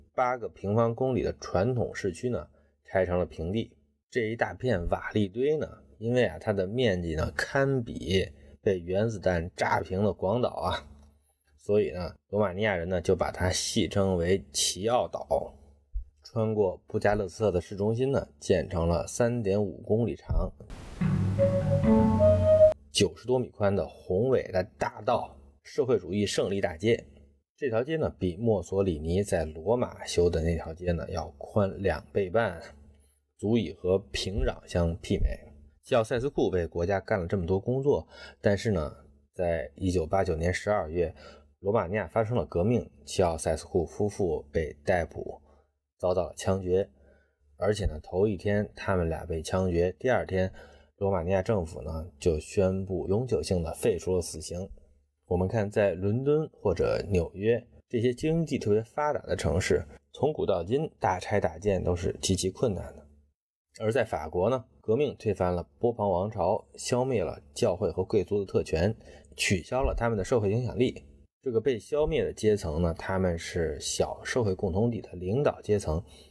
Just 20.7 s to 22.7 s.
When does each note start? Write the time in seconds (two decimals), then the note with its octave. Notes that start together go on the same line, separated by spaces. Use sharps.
21.01 G1 D3 F#3
21.39 G#2 F#3 C#5
21.60 G1
21.83 C2 A3 B3
21.98 F#2
22.19 D#5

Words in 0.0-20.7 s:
八个平方公里的传统市区呢，拆成了平地。这一大片瓦砾堆呢，因为啊它的面积呢堪比被原子弹炸平的广岛啊，所以呢罗马尼亚人呢就把它戏称为奇奥岛。穿过布加勒斯特的市中心呢，建成了三点五公里长、